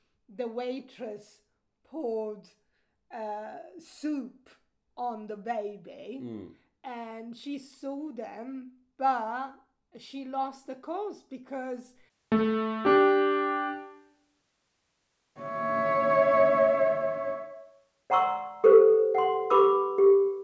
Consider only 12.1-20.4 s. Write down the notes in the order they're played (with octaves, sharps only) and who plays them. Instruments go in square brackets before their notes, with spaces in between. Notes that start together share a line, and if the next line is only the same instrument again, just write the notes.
[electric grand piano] A3
D4 G4
[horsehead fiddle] C#5 E5
[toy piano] D5 F#5 A#5 C6 C#6 E6
G4 A4 B4 C5
F#5 C6
G4 B4 B5 D6 E6
G4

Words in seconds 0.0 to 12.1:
the waitress poured uh, soup on the baby Mm. and she sued them but she lost the cause because